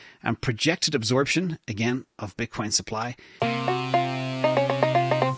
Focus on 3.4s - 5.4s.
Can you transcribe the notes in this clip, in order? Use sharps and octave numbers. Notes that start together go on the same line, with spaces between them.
C3 A#3
F#4
F4
D#4
C#4
C#4
D#4
F4
D#4
C4